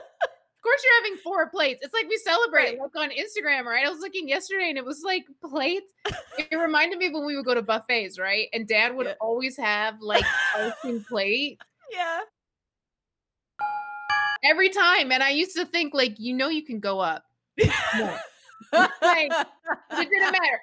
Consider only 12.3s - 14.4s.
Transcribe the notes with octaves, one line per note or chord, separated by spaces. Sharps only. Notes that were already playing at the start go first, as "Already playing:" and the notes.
G#5 F6
G#5 D6 G#6 A6 D7 F#7